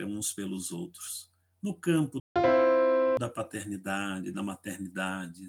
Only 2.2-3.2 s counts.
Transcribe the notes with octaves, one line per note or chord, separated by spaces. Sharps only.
F4
C4 E4